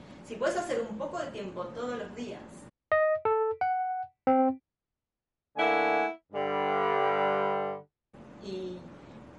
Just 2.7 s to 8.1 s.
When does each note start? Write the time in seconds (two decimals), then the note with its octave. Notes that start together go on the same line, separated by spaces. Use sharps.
2.92 D#5
3.25 A4
3.61 F#5
4.27 C4
5.56 D3 A3 A#3 E4 F#5 G#5
6.32 G2 D3 G3